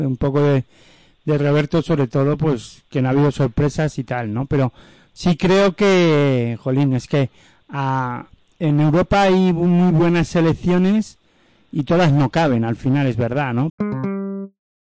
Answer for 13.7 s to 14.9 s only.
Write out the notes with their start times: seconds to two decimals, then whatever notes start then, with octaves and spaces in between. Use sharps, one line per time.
13.80 G#3
13.92 C3
14.04 G3